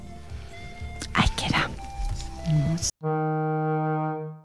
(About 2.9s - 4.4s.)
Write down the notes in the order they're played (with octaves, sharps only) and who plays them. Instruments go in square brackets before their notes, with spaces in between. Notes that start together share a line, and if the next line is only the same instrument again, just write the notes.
[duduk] D#3